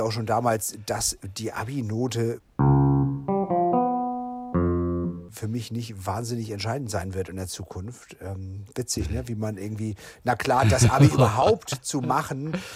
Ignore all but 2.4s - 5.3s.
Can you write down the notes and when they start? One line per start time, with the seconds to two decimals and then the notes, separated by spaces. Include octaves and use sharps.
2.59 C#2
3.28 G3
3.50 F3
3.73 B3
4.54 F2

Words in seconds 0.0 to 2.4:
auch schon damals, dass die Abi-Note